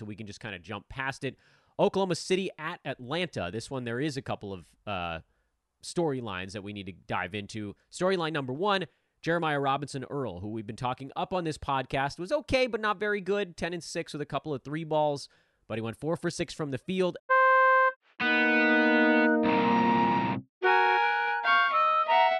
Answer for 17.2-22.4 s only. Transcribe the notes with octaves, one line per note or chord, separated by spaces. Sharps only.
C5
A#3 B3 D#4 F#6
C2 A#2 A#5
F#4 A#4 G#5
F#6
F5 C#6 G6
D#5 E6
E5 F#5 A#5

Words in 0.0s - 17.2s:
we can just kind of jump past it. Oklahoma City at Atlanta. This one, there is a couple of uh, storylines that we need to dive into. Storyline number one Jeremiah Robinson Earl, who we've been talking up on this podcast, was okay, but not very good. 10 and 6 with a couple of three balls, but he went 4 for 6 from the field.